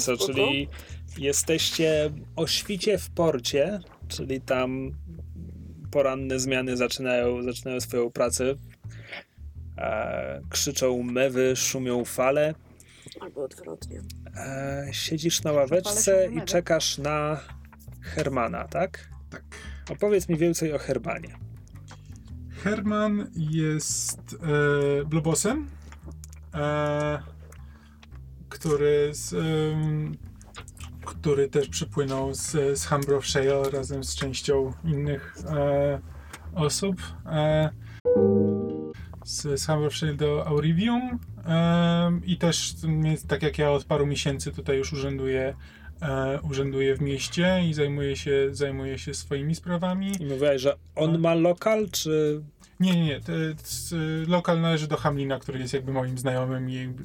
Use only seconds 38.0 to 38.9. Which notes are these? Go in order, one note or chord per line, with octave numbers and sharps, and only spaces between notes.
B4
G#2 G4 A#4
D#3
A#3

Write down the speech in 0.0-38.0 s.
co? Spoko. Czyli jesteście o świcie w porcie, czyli tam poranne zmiany zaczynają, zaczynają swoją pracę. E, krzyczą mewy, szumią fale. Albo odwrotnie. E, siedzisz na ławeczce i czekasz na Hermana, tak? Tak. Opowiedz mi więcej o Hermanie. Herman jest e, blubosem, e, który, z, em, który też przypłynął z, z Humber of Shale razem z częścią innych e, osób e,